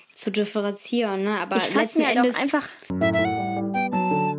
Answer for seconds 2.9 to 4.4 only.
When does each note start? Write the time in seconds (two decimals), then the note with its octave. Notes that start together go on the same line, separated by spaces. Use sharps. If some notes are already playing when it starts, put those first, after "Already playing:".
Already playing: F#2
3.01 A2 E5
3.13 E5
3.19 A2
3.25 F#5
3.38 G3
3.56 G3
3.74 B3 G5
3.92 F#3 A5
4.11 D3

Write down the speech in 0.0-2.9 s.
zu differenzieren. Ne? Aber Ich letzten mir halt Endes einfach-